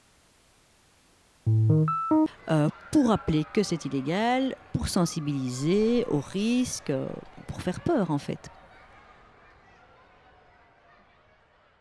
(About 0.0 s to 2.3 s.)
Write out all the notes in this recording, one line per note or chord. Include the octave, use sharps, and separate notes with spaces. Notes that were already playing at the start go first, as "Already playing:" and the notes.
A2
D#3
E6
D#4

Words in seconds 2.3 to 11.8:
euh, pour rappeler que c'est illégal, pour sensibiliser aux risques, euh, pour faire peur en fait.